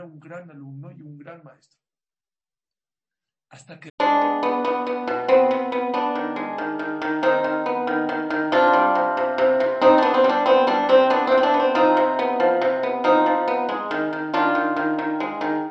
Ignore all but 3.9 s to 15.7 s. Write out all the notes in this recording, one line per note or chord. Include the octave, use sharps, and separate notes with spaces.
G#3 D4
B3
B3
B3
B3
B2
B3 C4
B3
B3
B3 D4
D#3
G#3
D#3
D#3
D#3
D#3 C4 D#4
D#3
B3
D#3
D#3
D#3
C3 D4 F4
G3
C3
C3
C3
C3
C3 C4 D#4
B3 D4
C4
G3
D4
B3 C4
G3 D4
C3 C4
B3 D4
C4
C3
C4
D4
B3
C4
F3 C4 D#4
C3
B3
F3
C3
B3
F3 C4 D#4
F3
B3
G#3
D#3
D#3
D#3 D4 F4
D#3
D#3
D#3
G#3
D#3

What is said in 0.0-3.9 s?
un gran alumno y un gran maestro. Hasta que